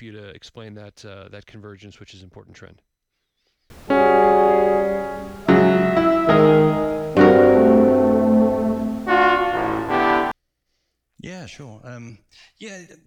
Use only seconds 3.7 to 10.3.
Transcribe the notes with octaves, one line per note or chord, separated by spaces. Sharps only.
G3 C#4 F#4 G#4
C#3 F#3 G#3 E5
E4
D#3 G#3 G#4 A#4
G2 C4 F#4 A#4
A3
D4 F4 F#4
A1
D3 B3 E4 G4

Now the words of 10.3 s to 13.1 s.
Yeah, sure. Um, yeah,